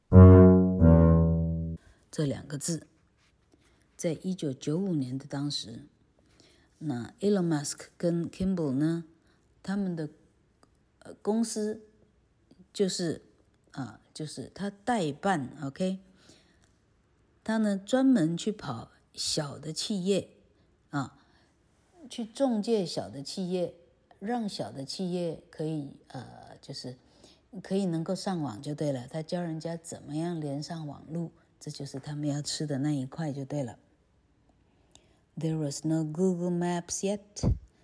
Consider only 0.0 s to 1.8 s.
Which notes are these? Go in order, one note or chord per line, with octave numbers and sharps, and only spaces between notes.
F#2
E2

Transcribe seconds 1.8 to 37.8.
这两个字。在一九九五年的当时，那 Elon Musk 跟 Kimball 呢，他们的呃，公司就是 啊，就是他代办，OK，他呢专门去跑小的企业啊，去中介小的企业，让小的企业可以呃，就是可以能够上网就对了。他教人家怎么样连上网路，这就是他们要吃的那一块就对了。There was no Google Maps yet,